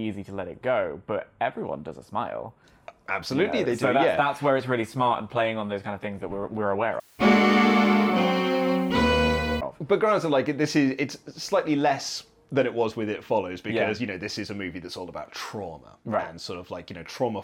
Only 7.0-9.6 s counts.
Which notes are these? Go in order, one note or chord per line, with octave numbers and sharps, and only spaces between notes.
G#3 A#3 D4 F#4 A4
F#3 C4
D#2 B4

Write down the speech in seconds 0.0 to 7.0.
easy to let it go. But everyone does a smile. Absolutely, they do. So that's, yeah. that's where it's really smart and playing on those kind of things that we're we're aware